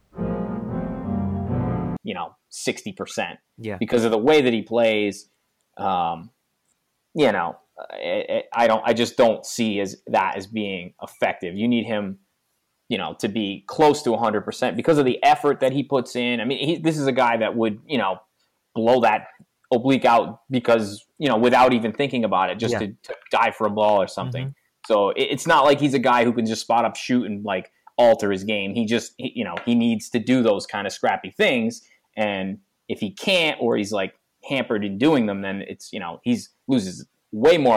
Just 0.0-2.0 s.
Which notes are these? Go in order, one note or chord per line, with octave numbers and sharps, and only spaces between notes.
B1 A2 F3 G#3 A#3
F1 B2 E3 F#3 A3 C4
C#2 F#2 G3 A#3
A#1 G#2 B2 D3 F3 B3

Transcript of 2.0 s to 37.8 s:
you know, 60%. Yeah. Because of the way that he plays. Um, you know, I, I don't, I just don't see as that as being effective. You need him you know, to be close to 100% because of the effort that he puts in. I mean, he, this is a guy that would, you know, blow that oblique out because, you know, without even thinking about it, just yeah. to, to, die for a ball or something. Mm-hmm. So it, it's not like he's a guy who can just spot up, shoot, and like alter his game. He just, he, you know, he needs to do those kind of scrappy things. And if he can't, or he's like hampered in doing them, then it's, you know, he's loses way more